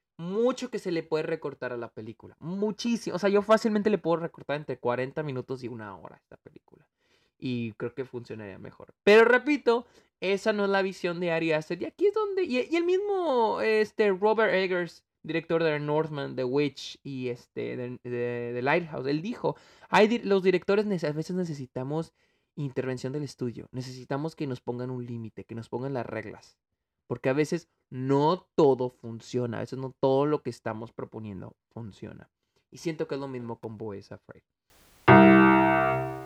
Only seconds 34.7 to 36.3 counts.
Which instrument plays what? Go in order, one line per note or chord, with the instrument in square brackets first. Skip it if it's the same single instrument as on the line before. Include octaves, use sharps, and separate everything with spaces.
[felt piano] C2